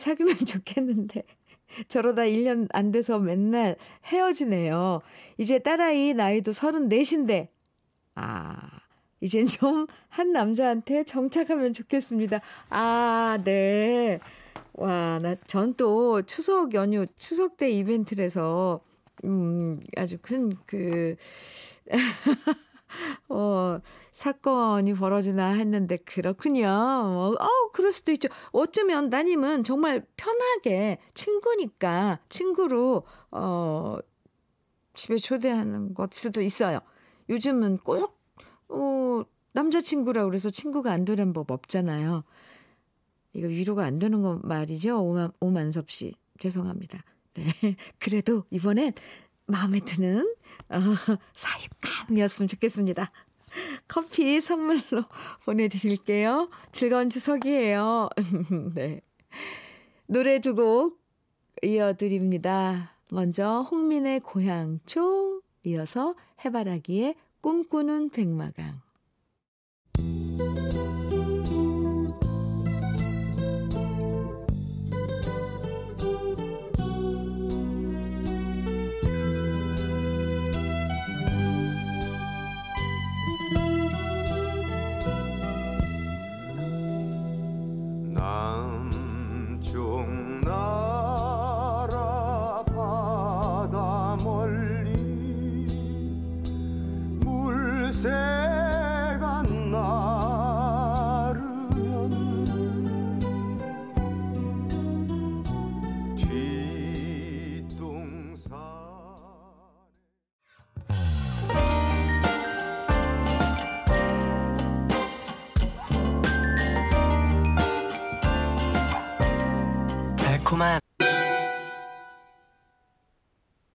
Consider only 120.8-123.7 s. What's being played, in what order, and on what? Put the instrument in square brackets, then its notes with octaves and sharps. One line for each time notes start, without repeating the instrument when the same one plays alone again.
[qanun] B4 F#5 G5